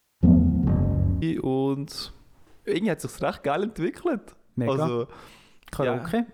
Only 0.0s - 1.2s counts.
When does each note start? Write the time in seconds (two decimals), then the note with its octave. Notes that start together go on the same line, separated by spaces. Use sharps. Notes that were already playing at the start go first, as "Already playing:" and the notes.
0.23 E2 F3 A3 B3
0.63 F#1 C#2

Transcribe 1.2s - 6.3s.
und irgendwie hat es sich recht geil entwickelt. Mega. Also, Karaoke.